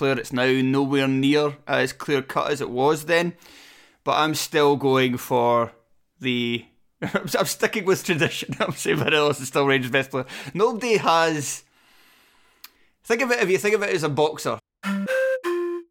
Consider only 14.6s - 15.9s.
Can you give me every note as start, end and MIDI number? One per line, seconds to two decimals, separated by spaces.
14.84 15.05 55
15.07 15.35 72
15.44 15.76 65